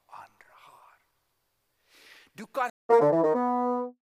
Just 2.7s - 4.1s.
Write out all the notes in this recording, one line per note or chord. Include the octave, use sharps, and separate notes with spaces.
A#3
D3
E3
D#3
B3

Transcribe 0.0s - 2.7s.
andra. Du kan